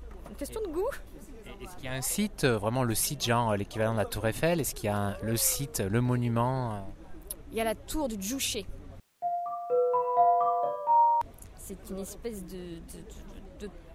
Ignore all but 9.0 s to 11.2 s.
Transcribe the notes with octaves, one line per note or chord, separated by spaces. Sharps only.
F5
D6
B4
B5
F5
D6
D5
A#5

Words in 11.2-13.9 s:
C'est une espèce de, de- de- de